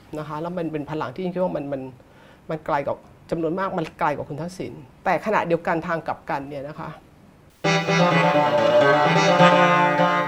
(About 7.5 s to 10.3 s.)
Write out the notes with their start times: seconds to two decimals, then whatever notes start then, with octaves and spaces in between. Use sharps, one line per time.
7.64 E3 G3
7.87 E3 G3
7.99 D3 F3
8.11 C#3 E3
8.23 D3 F3
8.34 D3
8.46 A#2
8.58 A2
8.70 A#2
8.81 C#3
8.93 D3
9.05 E3 G3
9.16 E3 G3
9.28 D3 F3
9.39 D3 F3
9.51 D3 F3
9.98 D3 F3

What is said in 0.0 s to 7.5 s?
นะคะแล้วมันเป็นพลังที่คิดว่ามันมันมันไกลกับจำนวนมากมันไกลกว่าคุณทักษิณแต่ขณะเดียวกันทางกลับกันเนี่ยนะคะ